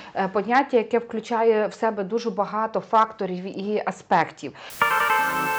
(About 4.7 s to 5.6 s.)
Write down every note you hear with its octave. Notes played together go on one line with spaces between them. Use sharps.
A#4 D5
A4 C5
A#4 D5
A4 C5
D#3 F#3 C4